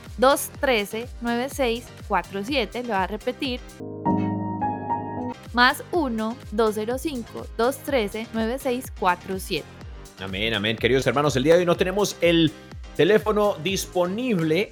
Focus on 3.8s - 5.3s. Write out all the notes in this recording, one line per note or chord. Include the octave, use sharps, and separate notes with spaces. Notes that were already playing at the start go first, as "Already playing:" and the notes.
Already playing: G#1 G#2 A#3
G#1 G#2 F#3 A#5
G#5
A#5
B3